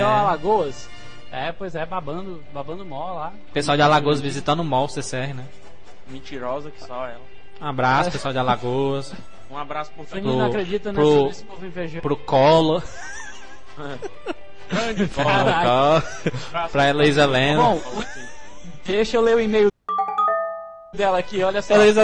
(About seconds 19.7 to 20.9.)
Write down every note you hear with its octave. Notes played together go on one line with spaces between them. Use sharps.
D6
G5
G#5
D#6
E5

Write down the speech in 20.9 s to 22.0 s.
dela aqui, olha só. Heloísa